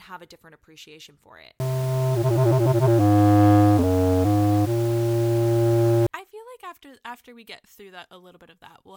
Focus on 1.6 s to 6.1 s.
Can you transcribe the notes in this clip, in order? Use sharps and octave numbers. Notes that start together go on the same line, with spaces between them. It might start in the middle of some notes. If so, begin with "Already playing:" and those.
Already playing: C3
A#2
C3
A#2
C3
A#2
C3
A#2
C3
A#2
C3
A#2
G#2
F2
F#2
G#2
A#2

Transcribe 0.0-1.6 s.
have a different appreciation for it.